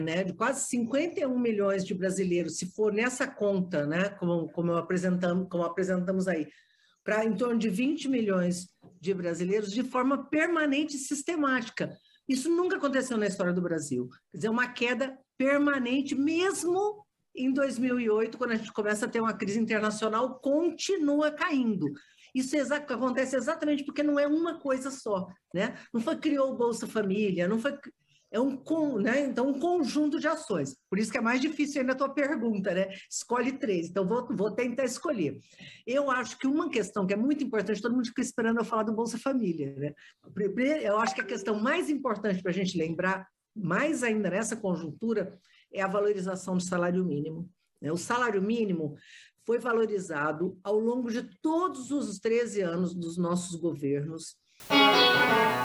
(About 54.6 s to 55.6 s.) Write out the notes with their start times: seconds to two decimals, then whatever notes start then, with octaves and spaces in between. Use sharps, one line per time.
54.70 G#3 C#4 G#4
54.91 B3 F#4 B4
55.15 C3 B3
55.28 A3 A#3
55.42 B2